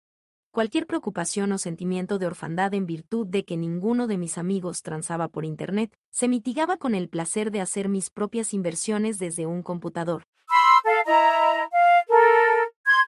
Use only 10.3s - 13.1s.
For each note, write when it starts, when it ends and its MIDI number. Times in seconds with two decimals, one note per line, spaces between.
10.50 10.78 83
10.50 10.78 84
10.50 10.78 88
10.85 11.00 69
10.85 11.00 77
11.06 11.63 64
11.06 11.63 75
11.06 11.63 82
11.72 11.97 77
12.09 12.63 69
12.09 12.63 70
12.86 13.00 84
12.86 13.00 92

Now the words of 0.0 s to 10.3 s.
Cualquier preocupación o sentimiento de orfandad en virtud de que ninguno de mis amigos transaba por Internet, se mitigaba con el placer de hacer mis propias inversiones desde un computador,